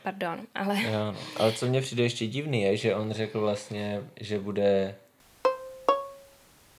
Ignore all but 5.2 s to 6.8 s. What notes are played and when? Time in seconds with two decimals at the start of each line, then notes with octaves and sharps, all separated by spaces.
5.45 C5
5.88 C#5